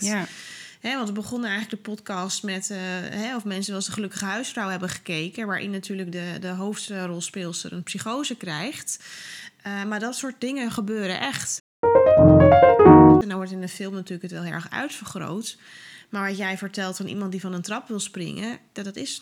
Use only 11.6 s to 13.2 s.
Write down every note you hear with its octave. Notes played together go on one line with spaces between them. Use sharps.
A#4
C5
D#5
F1 F2 D#3 D#5
D#5
C#5
F5
C5
A#4
G#4
F2 D#3 A#3 D#4 F#4